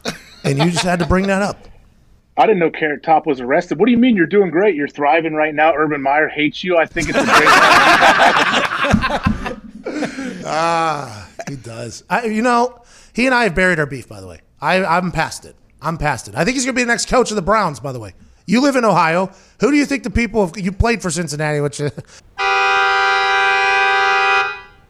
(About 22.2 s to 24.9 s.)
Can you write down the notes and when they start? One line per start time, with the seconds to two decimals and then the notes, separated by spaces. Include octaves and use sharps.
22.38 G4 G#4 B4 G5 D#6 F6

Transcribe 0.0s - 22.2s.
and you just had to bring that up. I didn't know Carrot Top was arrested. What do you mean you're doing great? You're thriving right now. Urban Meyer hates you. I think it's a great. ah, he does. I, you know, he and I have buried our beef. By the way, I, I'm past it. I'm past it. I think he's going to be the next coach of the Browns. By the way, You live in Ohio. Who do you think the people of, you played for Cincinnati, which uh,